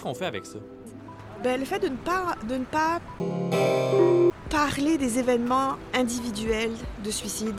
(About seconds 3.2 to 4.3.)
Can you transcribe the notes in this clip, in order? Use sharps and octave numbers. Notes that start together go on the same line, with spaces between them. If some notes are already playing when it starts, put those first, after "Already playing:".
Already playing: C#2 C#3 F3 G#3 G4
C3 D#3 G3 C4
G4
F4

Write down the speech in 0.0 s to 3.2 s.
qu'on fait avec ça? Ben, le fait de ne, pas, de ne pas